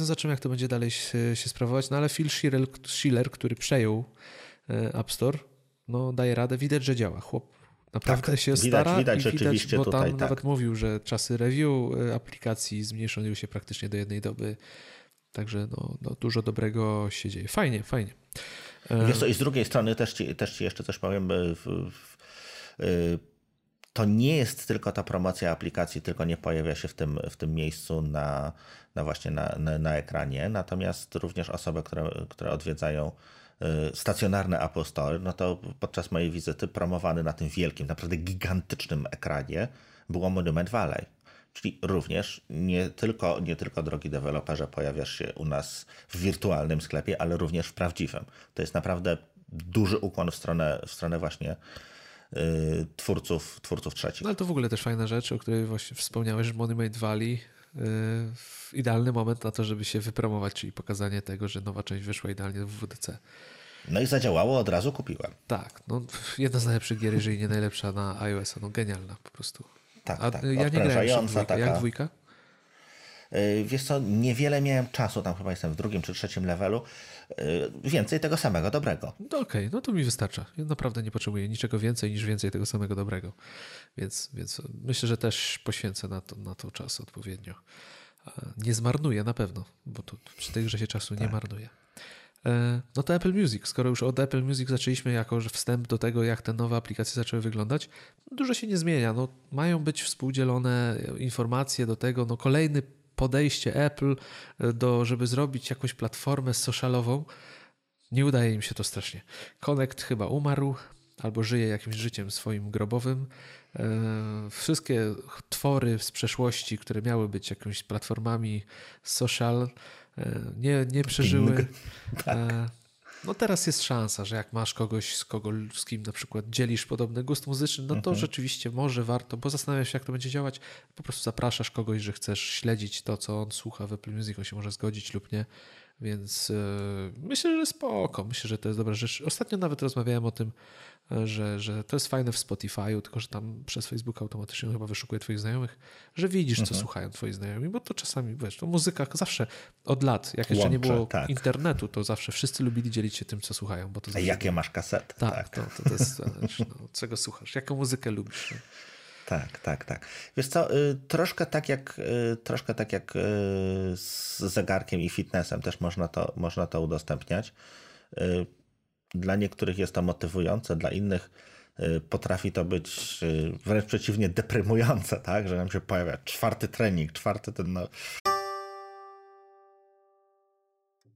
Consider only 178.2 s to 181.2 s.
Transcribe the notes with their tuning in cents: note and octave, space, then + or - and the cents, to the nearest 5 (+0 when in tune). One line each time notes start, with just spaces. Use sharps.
G4 +0 D5 +0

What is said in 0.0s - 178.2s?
No zobaczymy, jak to będzie dalej się, się sprawować. No ale Phil Schiller, Schiller, który przejął e, App Store, no daje radę, widać, że działa. Chłop naprawdę tak, się widać, stara widać, i widać, bo tam tutaj, nawet tak. mówił, że czasy review e, aplikacji zmniejszyły się praktycznie do jednej doby. Także no, no dużo dobrego się dzieje. Fajnie, fajnie. E, Wiesz co, i z drugiej strony też ci, też ci jeszcze coś powiem. W, w, to nie jest tylko ta promocja aplikacji, tylko nie pojawia się w tym, w tym miejscu na, na właśnie na, na, na ekranie. Natomiast również osoby, które, które odwiedzają Y, stacjonarne Apple no to podczas mojej wizyty promowany na tym wielkim, naprawdę gigantycznym ekranie było Monument Valley. Czyli również nie tylko, nie tylko drogi deweloperze pojawiasz się u nas w wirtualnym sklepie, ale również w prawdziwym. To jest naprawdę duży ukłon w stronę, w stronę właśnie twórców, twórców trzecich. No ale to w ogóle też fajna rzecz, o której właśnie wspomniałeś, że Made Valley idealny moment na to, żeby się wypromować, czyli pokazanie tego, że nowa część wyszła idealnie w WDC. No i zadziałało, od razu kupiłem. Tak, no jedna z najlepszych gier, jeżeli nie najlepsza na iOS, no genialna po prostu. Tak, A tak. Ja nie grałem dwójkę. Taka... Jak dwójka? Y, wiesz co, niewiele miałem czasu, tam chyba jestem w drugim czy trzecim levelu. Y, więcej tego samego dobrego. No okej, okay, no to mi wystarcza. Ja naprawdę nie potrzebuję niczego więcej niż więcej tego samego dobrego. Więc, więc myślę, że też poświęcę na to, na to czas odpowiednio. Nie zmarnuję na pewno, bo to przy tej grze się czasu tak. nie marnuje. E, no to Apple Music. Skoro już od Apple Music zaczęliśmy jako wstęp do tego, jak te nowe aplikacje zaczęły wyglądać, dużo się nie zmienia. No, mają być współdzielone informacje do tego, no kolejny podejście Apple do, żeby zrobić jakąś platformę socialową. Nie udaje im się to strasznie. Connect chyba umarł, albo żyje jakimś życiem swoim grobowym. E, wszystkie twory z przeszłości, które miały być jakimiś platformami social, e, nie, nie przeżyły. Tak. E, no teraz jest szansa, że jak masz kogoś, z, kogo, z kim na przykład dzielisz podobny gust muzyczny, no to mhm. rzeczywiście może warto, bo zastanawiasz się, jak to będzie działać. Po prostu zapraszasz kogoś, że chcesz śledzić to, co on słucha w Apple Music, on się może zgodzić lub nie. Więc yy, myślę, że spoko. Myślę, że to jest dobra rzecz. Ostatnio nawet rozmawiałem o tym, że, że to jest fajne w Spotify'u, tylko że tam przez Facebook automatycznie chyba wyszukuje twoich znajomych, że widzisz, mhm. co słuchają twoi znajomi, bo to czasami, wiesz, to muzyka zawsze od lat, jak jeszcze Łącze, nie było tak. internetu, to zawsze wszyscy lubili dzielić się tym, co słuchają. Bo to A jakie masz kasety? Tak, tak. To, to, to jest, no, czego słuchasz, jaką muzykę lubisz. No. Tak, tak, tak. Wiesz co, y, troszkę tak jak, y, troszkę tak jak y, z zegarkiem i fitnessem też można to, można to udostępniać. Dla niektórych jest to motywujące, dla innych potrafi to być wręcz przeciwnie deprymujące, tak? że nam się pojawia czwarty trening, czwarty ten, no,